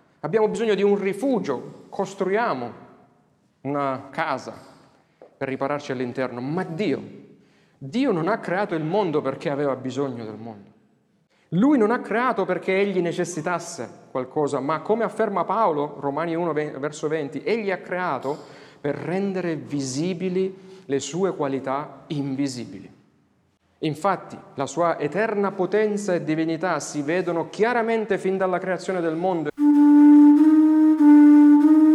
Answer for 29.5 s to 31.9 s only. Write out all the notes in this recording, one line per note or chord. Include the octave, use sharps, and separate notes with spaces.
D4
D4
D#4
D4
D#4